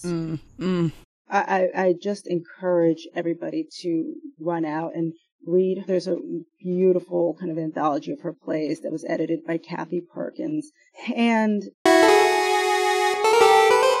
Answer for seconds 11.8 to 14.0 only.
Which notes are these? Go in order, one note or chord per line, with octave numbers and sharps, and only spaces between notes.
E4 F#4
A4
F#4 G#4
A4
A#4
G4 A4
B4
C5